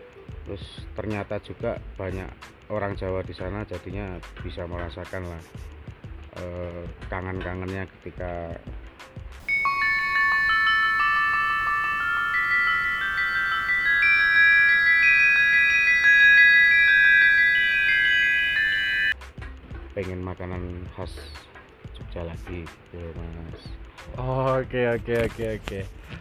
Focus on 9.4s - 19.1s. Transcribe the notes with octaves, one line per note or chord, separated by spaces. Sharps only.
C#7
C#6
A6
C#7
A6
C#6
E6
E6
E6
D6
D6
D6
D6
D6
D6
F6
D6
B6
B6
E6
B6
G6
B6
G6
E6
B6
G#6
D7
G#6
G#6
G#6
B6
B6
D#7
D#7
G#6
B6
D#7
B6
G#6
G#6
B6
B6
D7
G6
G6
B6
B6
F#7
D#7
C7
F#7
C7
F#7
A6
F#7
F#7